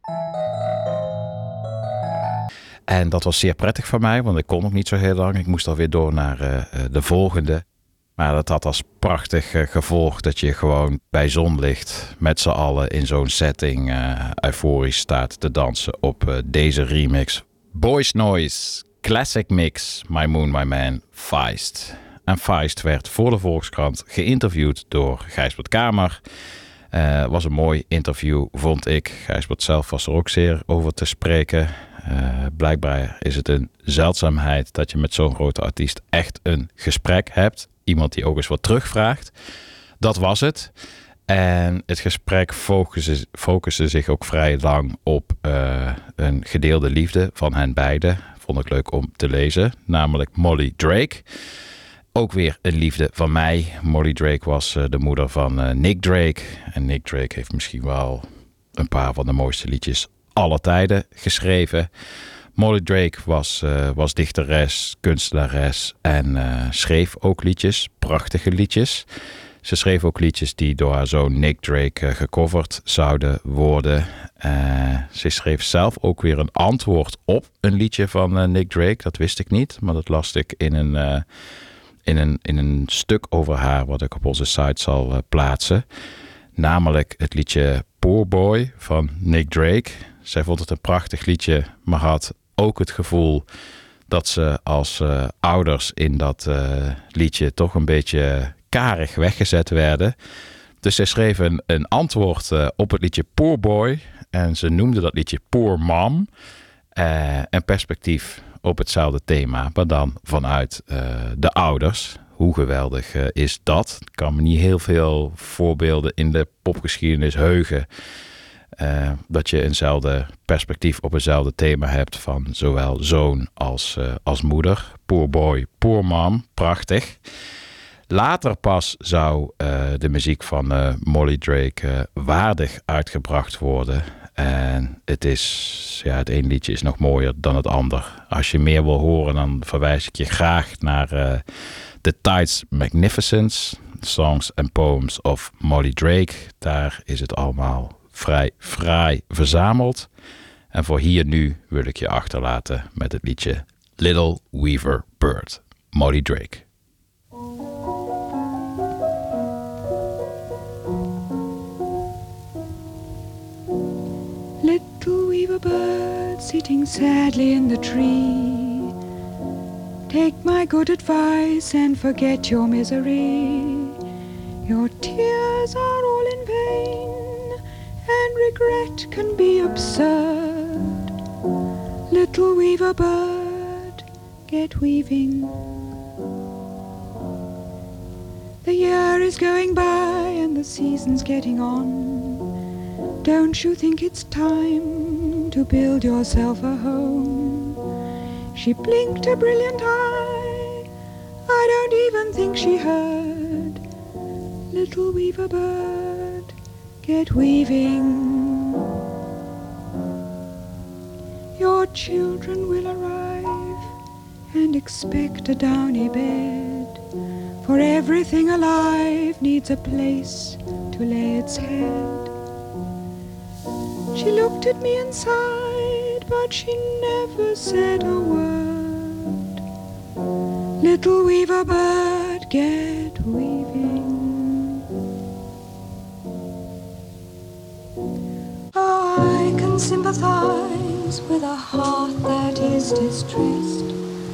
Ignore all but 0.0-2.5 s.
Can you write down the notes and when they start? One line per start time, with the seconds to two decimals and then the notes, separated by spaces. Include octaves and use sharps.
0.04 A5
0.08 E3 E5 G#5
0.27 E3
0.34 D#5 F#5
0.46 A2 D#5
0.53 E5
0.60 D#5 F#5
0.67 E3
0.86 E3 C5 D#5
1.06 A2
1.25 A2
1.45 A2
1.64 A2 C#5 E5
1.83 A2 D#5 F#5
2.02 E3 E5 G#5
2.23 A2 F#5 A5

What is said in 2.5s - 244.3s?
En dat was zeer prettig voor mij, want ik kon nog niet zo heel lang. Ik moest alweer door naar eh, de volgende. Maar dat had als prachtig gevolg dat je gewoon bij zonlicht met z'n allen in zo'n setting euforisch staat te dansen op deze remix. Boys Noise, Classic Mix, My Moon, My Man, Feist. En Feist werd voor de Volkskrant geïnterviewd door Gijsbert Kamer. Eh, was een mooi interview, vond ik. Gijsbert zelf was er ook zeer over te spreken. Eh, blijkbaar is het een zeldzaamheid dat je met zo'n grote artiest echt een gesprek hebt. Iemand die ook eens wat terugvraagt. Dat was het. En het gesprek focuste, focuste zich ook vrij lang op eh, een gedeelde liefde van hen beiden. Vond ik leuk om te lezen, namelijk Molly Drake. Ook weer een liefde van mij. Molly Drake was eh, de moeder van eh, Nick Drake. En Nick Drake heeft misschien wel een paar van de mooiste liedjes aller tijden geschreven. Molly Drake was, eh, was dichteres, kunstenares en schreef ook liedjes, prachtige liedjes. Ze schreef ook liedjes die door haar zoon Nick Drake gecoverd zouden worden. Ze schreef zelf ook weer een antwoord op een liedje van Nick Drake. Dat wist ik niet, maar dat las ik in een, in een, in een stuk over haar, wat ik op onze site zal eh, plaatsen. Namelijk het liedje Poor Boy van Nick Drake. Zij vond het een prachtig liedje, maar had ook het gevoel dat ze als eh, ouders in dat eh, liedje toch een beetje karig weggezet werden. Dus zij schreef een, een antwoord op het liedje Poor Boy. En ze noemde dat liedje Poor Mom. Een perspectief op hetzelfde thema, maar dan vanuit eh, de ouders. Hoe geweldig eh, is dat? Ik kan me niet heel veel voorbeelden in de popgeschiedenis heugen. eh, dat je eenzelfde perspectief op eenzelfde thema hebt van zowel zoon als, als moeder. Poor boy, poor mom, prachtig. Later pas zou de muziek van Molly Drake waardig uitgebracht worden. En het is, ja, het ene liedje is nog mooier dan het ander. Als je meer wil horen, dan verwijs ik je graag naar eh The Tides Magnificence, Songs and Poems of Molly Drake. Daar is het allemaal vrij fraai verzameld. En voor hier nu wil ik je achterlaten met het liedje Little Weaver Bird, Molly Drake. Bird sitting sadly in the tree. Take my good advice and forget your misery. Your tears are all in vain, and regret can be absurd. Little weaver bird, get weaving. The year is going by and the season's getting on. Don't you think it's time to build yourself a home? She blinked a brilliant eye. I don't even think she heard. Little weaver bird, get weaving. Your children will arrive and expect a downy bed. For everything alive needs a place to lay its head. She looked at me and sighed, but she never said a word. Little weaver bird, get weaving. Oh, I can sympathize with a heart that is distressed.